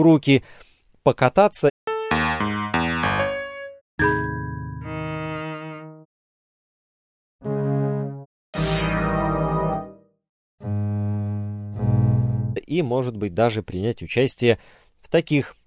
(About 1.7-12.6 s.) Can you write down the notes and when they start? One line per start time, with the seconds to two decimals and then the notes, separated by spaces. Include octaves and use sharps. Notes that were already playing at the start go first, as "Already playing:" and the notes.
1.87 A4
2.11 D#2
2.40 G#2
2.74 E2
3.03 G1
3.19 C#5
3.99 D#2 A2 C3 D#4 G#4 B5 G6 G#6
4.84 D#3
7.45 C#3 G#3
8.54 A1 D#3 E3 G3 D#5
10.62 G#2
11.74 B1 G#2